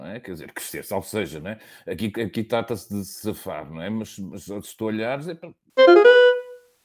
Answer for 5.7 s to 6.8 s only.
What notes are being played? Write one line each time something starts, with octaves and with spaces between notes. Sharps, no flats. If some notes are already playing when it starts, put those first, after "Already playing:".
C5
F4
G#4
B4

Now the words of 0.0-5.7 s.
é? Quer dizer, crescer, salvo seja, não é? Aqui, aqui trata-se de safar, não é? Mas, mas se tu olhares, é,